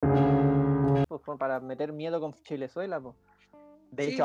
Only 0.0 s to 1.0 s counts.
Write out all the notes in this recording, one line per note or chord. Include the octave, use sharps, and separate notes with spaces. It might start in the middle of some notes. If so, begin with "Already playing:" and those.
D2 C#3 G#4
C#3